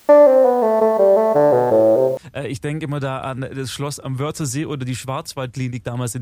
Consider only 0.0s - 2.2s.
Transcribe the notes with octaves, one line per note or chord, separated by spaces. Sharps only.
D4
C4
B3
A3
A3
G3
A3
D3
B2
A2
C3